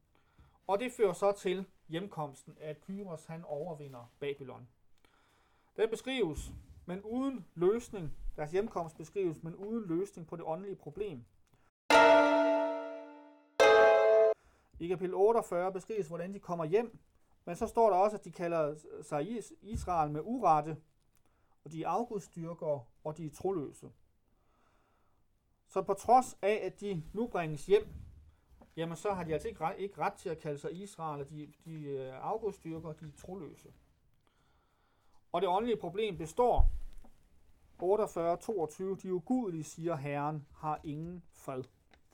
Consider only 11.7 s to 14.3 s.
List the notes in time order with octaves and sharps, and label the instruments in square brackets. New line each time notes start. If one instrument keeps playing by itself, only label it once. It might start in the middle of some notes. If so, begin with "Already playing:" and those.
[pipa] D4 A#4 E5
[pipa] G#4 C5 [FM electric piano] A4 C#5 E5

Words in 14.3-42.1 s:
I kapitel 48 beskrives, hvordan de kommer hjem, men så står der også, at de kalder sig Israel med urette, og de er afgudstyrker, og de er troløse. Så på trods af, at de nu bringes hjem, jamen så har de altså ikke ret, ikke ret til at kalde sig Israel, og de, de øh, er og de er troløse. Og det åndelige problem består. 48-22, de ugudelige, siger Herren, har ingen fred.